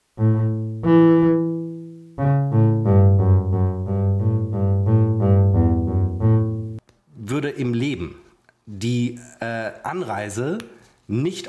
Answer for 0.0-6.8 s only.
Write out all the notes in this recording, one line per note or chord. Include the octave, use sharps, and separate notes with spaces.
A2
E3
C#3
A2
G2
F#2
F#2
G2
A2
G2
A2
G2
E2
F#2
A2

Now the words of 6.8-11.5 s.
würde im Leben die äh, Anreise nicht